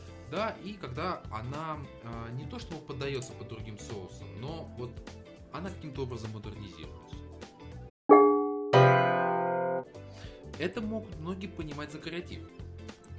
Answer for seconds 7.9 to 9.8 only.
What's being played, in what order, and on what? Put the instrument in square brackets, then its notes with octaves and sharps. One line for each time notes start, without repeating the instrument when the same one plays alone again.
[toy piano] D4 G#4 F#5
[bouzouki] C3 F3 B4